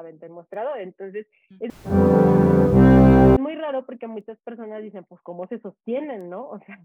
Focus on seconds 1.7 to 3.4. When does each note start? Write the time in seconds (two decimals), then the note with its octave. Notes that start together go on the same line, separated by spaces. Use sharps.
1.87 F2 D3 G3 B3
2.69 C2 C3 G3 C4